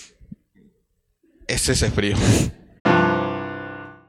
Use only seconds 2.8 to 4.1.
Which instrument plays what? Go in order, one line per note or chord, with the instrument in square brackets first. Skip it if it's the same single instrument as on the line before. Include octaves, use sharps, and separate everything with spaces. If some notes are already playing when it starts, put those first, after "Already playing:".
[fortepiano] C2 G2 F3